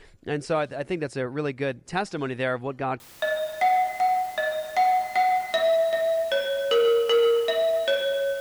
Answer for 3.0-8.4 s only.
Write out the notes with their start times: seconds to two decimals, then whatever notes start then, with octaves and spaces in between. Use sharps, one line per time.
3.22 D#5
3.61 F#5
4.00 F#5
4.38 D#5
4.77 F#5
5.16 F#5
5.54 E5
5.93 E5
6.32 C#5
6.71 A#4
7.09 A#4
7.48 E5
7.88 C#5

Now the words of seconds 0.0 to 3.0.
And so I, th- I think that's a really good testimony there of what God